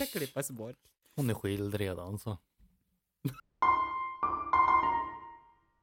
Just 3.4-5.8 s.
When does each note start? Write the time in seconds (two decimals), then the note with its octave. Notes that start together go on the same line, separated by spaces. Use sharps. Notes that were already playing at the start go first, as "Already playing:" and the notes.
3.62 C6
4.23 D6
4.53 C6
4.68 C6
4.83 A#5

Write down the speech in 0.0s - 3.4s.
inte klippas bort. Hon är skild redan så.